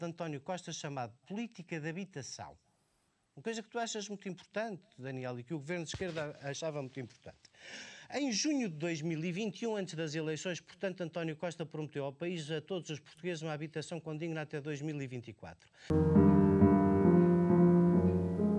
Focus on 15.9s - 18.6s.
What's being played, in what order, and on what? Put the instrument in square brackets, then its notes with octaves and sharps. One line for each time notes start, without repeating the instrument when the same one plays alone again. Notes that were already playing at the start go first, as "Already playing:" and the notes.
Already playing: [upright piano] F2 D#3
G2
G2
F3
F3
F#2
G#3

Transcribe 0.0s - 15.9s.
de António Costa chamado Política de Habitação. Uma coisa que tu achas muito importante, Daniel, e que o governo de esquerda achava muito importante. Em junho de 2021, antes das eleições, portanto, António Costa prometeu ao país, a todos os portugueses, uma habitação condigna até 2024.